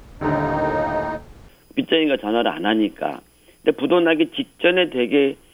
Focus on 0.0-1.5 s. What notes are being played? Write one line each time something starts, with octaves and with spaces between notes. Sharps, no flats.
D#1 D#2 A2 D3 D#4